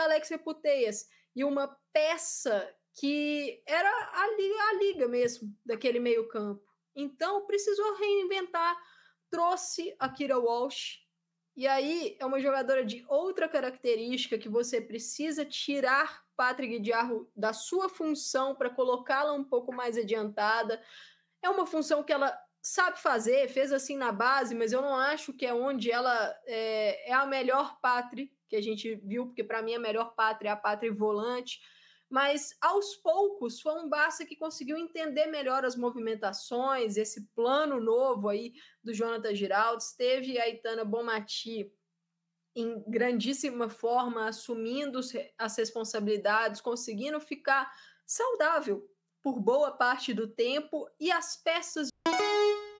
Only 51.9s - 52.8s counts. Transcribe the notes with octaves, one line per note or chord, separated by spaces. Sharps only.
E4
F#5
G#4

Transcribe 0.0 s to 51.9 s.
é a Alexia Puteias, e uma peça que era a liga, a liga mesmo daquele meio-campo. Então, precisou reinventar, trouxe a Kira Walsh, e aí é uma jogadora de outra característica que você precisa tirar Patrick Diarro da sua função para colocá-la um pouco mais adiantada. É uma função que ela sabe fazer, fez assim na base, mas eu não acho que é onde ela é, é a melhor Patrick que a gente viu, porque para mim a melhor Patrick é a Patrick volante. Mas aos poucos foi um Barça que conseguiu entender melhor as movimentações, esse plano novo aí do Jonathan Giraldes. Teve a Itana Bomati em grandíssima forma, assumindo as responsabilidades, conseguindo ficar saudável por boa parte do tempo e as peças